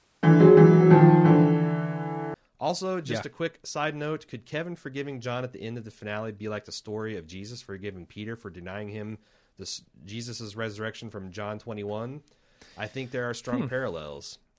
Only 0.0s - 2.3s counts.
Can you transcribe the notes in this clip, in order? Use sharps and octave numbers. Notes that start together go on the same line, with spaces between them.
D3 E3
F#3 G#3
E3 F#3
F#3
D#3 F3
D3 E3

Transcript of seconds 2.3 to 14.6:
Also, just Yeah. a quick side note: Could Kevin forgiving John at the end of the finale be like the story of Jesus forgiving Peter for denying him this Jesus' resurrection from John twenty one? I think there are strong parallels.